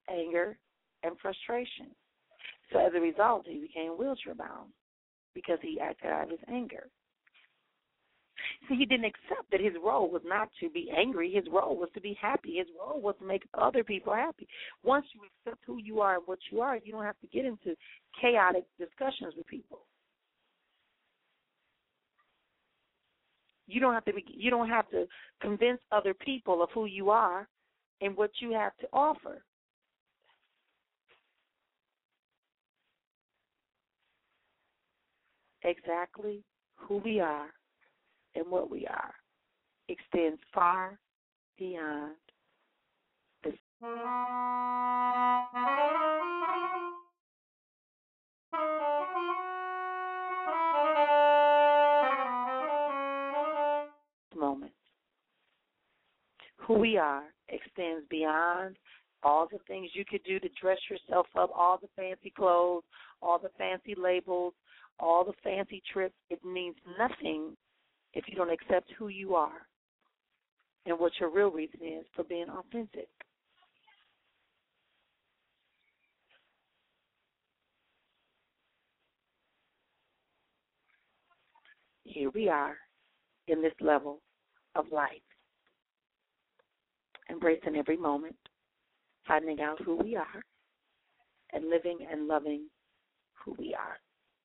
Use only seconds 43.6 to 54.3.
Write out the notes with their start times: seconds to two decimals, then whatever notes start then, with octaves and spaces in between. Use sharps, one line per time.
43.83 A#3
43.95 A#3
44.03 B3
44.25 B3
45.12 B3
45.55 B3
45.66 C#4
45.76 D4
45.87 D#4
45.94 E4
45.98 D#4
46.20 F4
46.42 E4
46.47 F#4
46.52 F4
46.63 F#4
46.73 F4
48.53 E4
48.57 D#4
48.79 D4
49.00 F#4
49.14 F4
49.29 F#4
50.30 F#4
50.47 D#4
50.51 E4
50.73 D4
50.84 D#4
50.94 D4
51.05 D4
52.02 C4
52.10 C#4
52.16 C4
52.24 B3
52.46 C4
52.61 D#4
52.67 D4
52.88 C#4
53.32 D4
53.42 D#4
53.53 D4